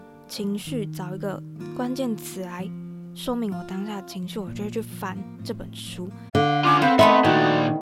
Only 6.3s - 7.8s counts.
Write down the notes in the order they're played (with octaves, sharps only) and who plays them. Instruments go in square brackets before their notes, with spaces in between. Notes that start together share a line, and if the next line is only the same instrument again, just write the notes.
[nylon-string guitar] D3 [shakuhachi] F5
[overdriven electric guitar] C#4 F4 [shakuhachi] D6
[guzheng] B3 [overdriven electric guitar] C4 [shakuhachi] F5
[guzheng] A3 B3 D#4 [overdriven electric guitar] C4 B5 [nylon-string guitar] E5 [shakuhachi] C6
[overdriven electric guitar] A#2 D4 [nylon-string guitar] D#3 [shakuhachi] F#4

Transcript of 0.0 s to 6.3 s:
情绪，找一个关键词来说明我当下的情绪，我就会去翻这本书，